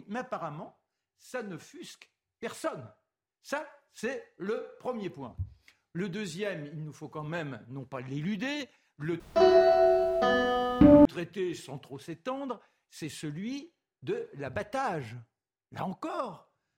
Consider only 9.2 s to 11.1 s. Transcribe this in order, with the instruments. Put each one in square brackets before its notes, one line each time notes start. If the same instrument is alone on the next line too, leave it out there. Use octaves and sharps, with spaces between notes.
[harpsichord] E4 F#4
B3
[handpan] D4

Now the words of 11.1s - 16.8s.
traiter sans trop s'étendre, c'est celui de l'abattage. Là encore,